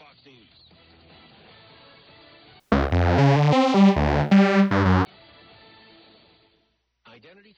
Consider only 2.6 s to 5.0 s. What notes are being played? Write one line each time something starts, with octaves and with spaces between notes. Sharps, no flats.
C#2
F2
C#3
D3
C4
G3
D2
G3
G2
F#2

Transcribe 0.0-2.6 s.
Fox News.